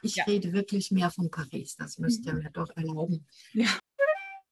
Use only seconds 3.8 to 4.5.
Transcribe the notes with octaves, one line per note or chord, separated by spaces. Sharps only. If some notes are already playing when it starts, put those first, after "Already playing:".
C#5
D#5
G5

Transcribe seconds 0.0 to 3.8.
Ich ja. rede wirklich mehr von Paris, das müsst ihr mhm. mir doch erlauben, ja.